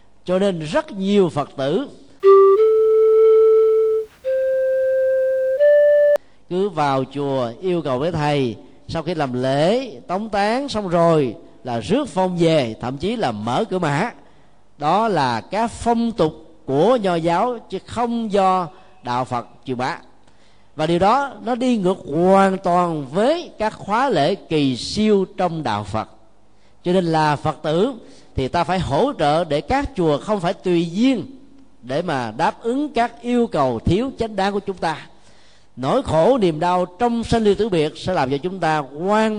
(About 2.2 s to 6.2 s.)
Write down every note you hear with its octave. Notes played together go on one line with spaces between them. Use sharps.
G4
A4
C5
D5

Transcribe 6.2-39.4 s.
cứ vào chùa yêu cầu với thầy, sau khi làm lễ, tống tán xong rồi là rước phong về, thậm chí là mở cửa mã. Đó là các phong tục của nho giáo chứ không do đạo phật truyền bá. Và điều đó nó đi ngược hoàn toàn với các khóa lễ kỳ siêu trong đạo phật. Cho nên là phật tử thì ta phải hỗ trợ để các chùa không phải tùy duyên để mà đáp ứng các yêu cầu thiếu chánh đáng của chúng ta. Nỗi khổ, niềm đau trong sanh ly tử biệt sẽ làm cho chúng ta hoang